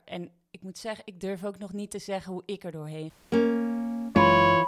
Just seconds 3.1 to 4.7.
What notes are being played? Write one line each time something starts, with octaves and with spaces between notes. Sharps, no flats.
A#3 C#4
F#1 F#2 E3 G#3 F4 C#5 B5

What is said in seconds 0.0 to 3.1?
En ik moet zeggen, ik durf ook nog niet te zeggen hoe ik er doorheen